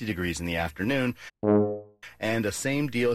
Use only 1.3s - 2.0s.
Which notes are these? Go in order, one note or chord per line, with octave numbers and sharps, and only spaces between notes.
G#2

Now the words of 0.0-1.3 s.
degrees in the afternoon,